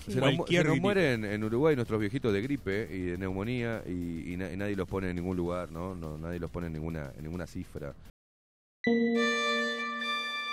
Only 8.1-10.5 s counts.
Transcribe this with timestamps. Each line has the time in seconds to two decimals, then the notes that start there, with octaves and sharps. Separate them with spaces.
8.84 A#3 B6
9.16 D5
10.01 D6 A6